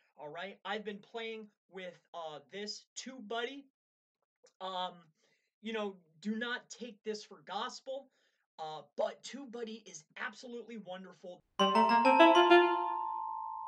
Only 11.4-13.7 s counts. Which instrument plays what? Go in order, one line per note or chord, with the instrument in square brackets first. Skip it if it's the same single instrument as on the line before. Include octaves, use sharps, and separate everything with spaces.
[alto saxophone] G3 [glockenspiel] C6
[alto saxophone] A3 [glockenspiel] A#5
[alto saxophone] A#3 [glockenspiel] A#5
[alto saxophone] C4 [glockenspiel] A5
[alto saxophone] E4
[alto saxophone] F4 [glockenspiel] C6
[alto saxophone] F4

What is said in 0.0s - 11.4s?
All right, I've been playing with uh, this TubeBuddy. Um, you know, do not take this for gospel. Uh, but TubeBuddy is absolutely wonderful.